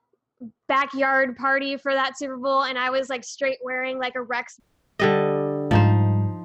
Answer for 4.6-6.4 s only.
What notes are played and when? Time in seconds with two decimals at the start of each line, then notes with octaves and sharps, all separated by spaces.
4.99 D3 G3 D#5
5.71 G#2 F3 G3 D#4 C5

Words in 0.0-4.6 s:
backyard party for that Super Bowl, and I was like straight wearing like a Rex